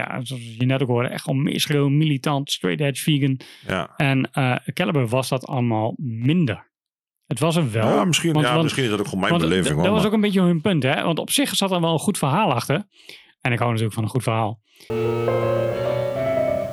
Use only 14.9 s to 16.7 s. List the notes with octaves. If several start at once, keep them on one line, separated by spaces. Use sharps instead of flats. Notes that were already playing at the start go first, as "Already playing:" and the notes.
Already playing: A#2 A4
A#4
C5
C#5
D5
B2 C#5
D5
C3 E5
E5
D#5
D5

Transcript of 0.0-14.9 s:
ja, zoals je net ook hoorde, echt gewoon meeschreeuw, militant, straight edge, vegan. Ja. En eh Caliber was dat allemaal minder. Het was er wel. Ja, misschien, want- ja, want- misschien is dat ook gewoon mijn beleving. dat was ook een beetje hun punt, hè? Want op zich zat er wel een goed verhaal achter. En ik hou natuurlijk van een goed verhaal.